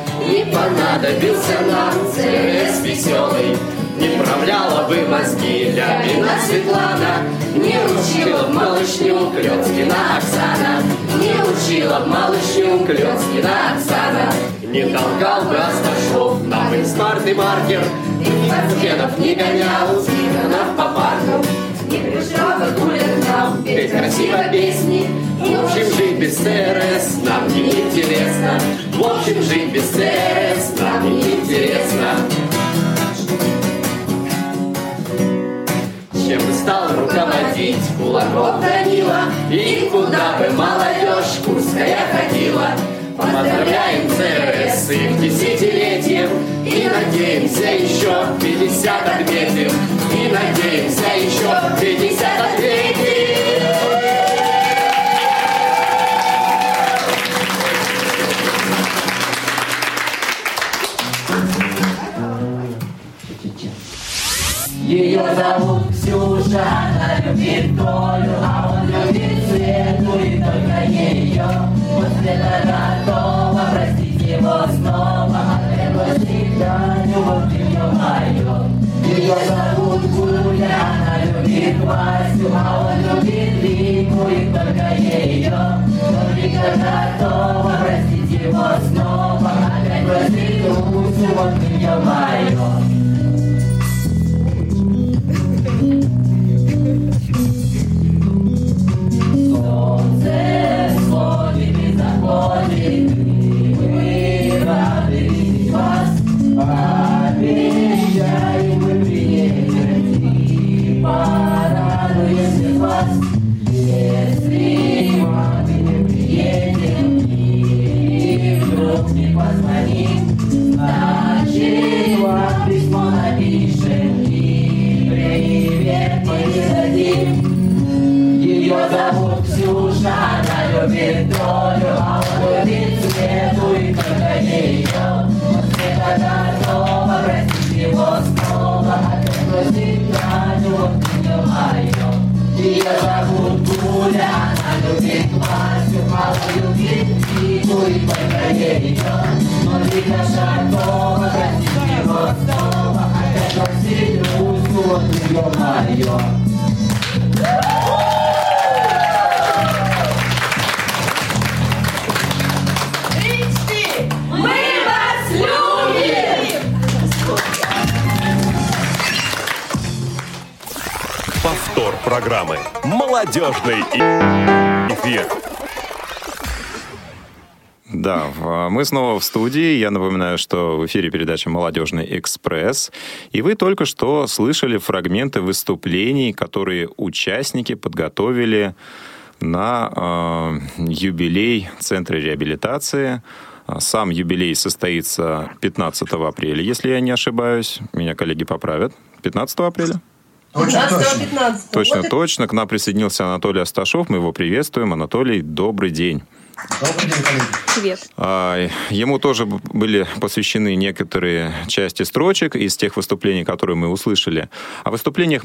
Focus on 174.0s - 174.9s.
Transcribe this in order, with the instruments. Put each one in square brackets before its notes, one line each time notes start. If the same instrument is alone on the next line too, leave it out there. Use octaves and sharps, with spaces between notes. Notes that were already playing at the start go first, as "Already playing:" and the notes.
Already playing: [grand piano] E3 A4
G2
G2 G4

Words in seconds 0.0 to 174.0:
не понадобился нам ЦРС веселый Не правляла бы мозги Лябина Светлана. Не учила б малышню Клёцкина Оксана. Не учила б малышню Клёцкина Оксана. Не толкал бы Асташов нам инсмарт и маркер. И портфенов не гонял Стивенов по парку и пришла бабуля нам петь красиво песни. В общем жить без СРС нам не интересно. В общем жить без СРС нам не интересно. Чем бы стал руководить кулаков Данила, И куда бы молодежь курская ходила, Поздравляем ЦРС с их десятилетием. И надеемся еще 50 отметим И надеемся еще 50 отметим Ее зовут Ксюша, она любит Толю, а он любит Свету и только ее. Этого готова простить его снова, пригласить Даню в ее мое. Ее зовут Гуля, она любит Васю, а он любит Вику и только ее. Но Вика готова простить его снова, опять бросить Русю, вот ее мое. «Молодежный